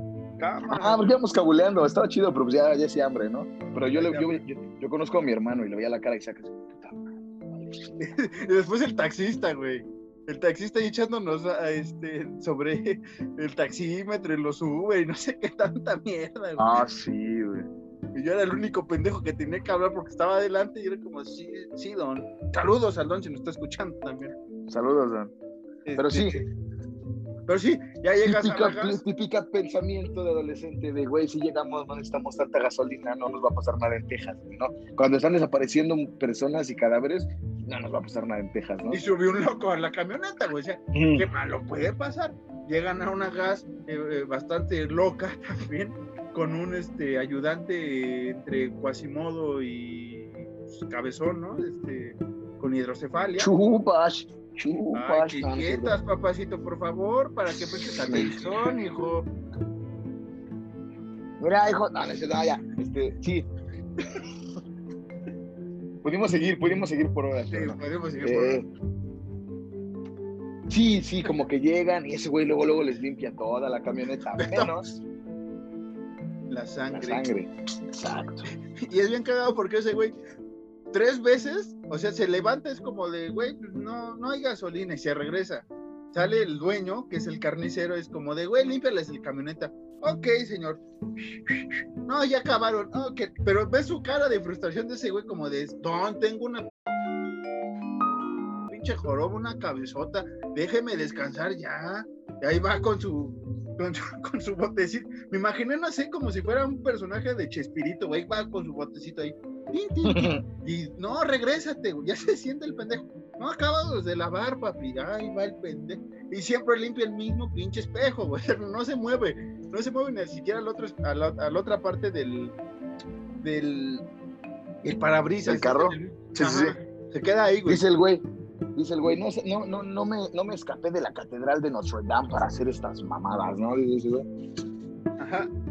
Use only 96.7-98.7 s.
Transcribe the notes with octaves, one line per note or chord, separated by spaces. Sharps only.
G#3 F5
D4 F#4
F4
A#4 D5 F#5
G#3
B3 D4
B3 D#6
D4 F4
G#3